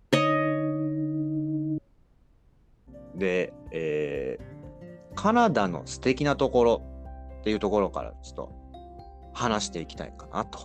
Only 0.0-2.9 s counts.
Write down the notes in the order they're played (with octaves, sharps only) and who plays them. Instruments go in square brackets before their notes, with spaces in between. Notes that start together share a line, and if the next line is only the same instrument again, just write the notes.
[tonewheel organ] D3 D#4 [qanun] C#5 D#5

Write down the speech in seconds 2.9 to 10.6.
で、えーカナダの素敵なところっていうところからちょっと話していきたいかなと。